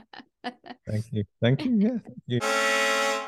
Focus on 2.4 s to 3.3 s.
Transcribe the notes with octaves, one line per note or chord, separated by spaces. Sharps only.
A3 C4 C#4